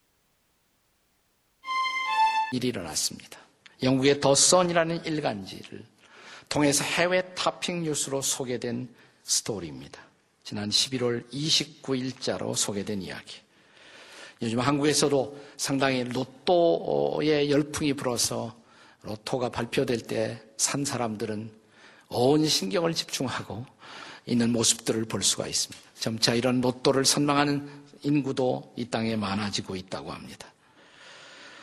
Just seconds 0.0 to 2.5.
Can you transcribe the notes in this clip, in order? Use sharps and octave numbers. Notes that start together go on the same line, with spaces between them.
C6
A5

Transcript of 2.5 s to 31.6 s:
일이 일어났습니다. 영국의 더 선이라는 일간지를 통해서 해외 토픽 뉴스로 소개된 스토리입니다. 지난 11월 29일자로 소개된 이야기. 요즘 한국에서도 상당히 로또에 열풍이 불어서 로또가 발표될 때산 사람들은 온 신경을 집중하고 있는 모습들을 볼 수가 있습니다. 점차 이런 로또를 선망하는 인구도 이 땅에 많아지고 있다고 합니다.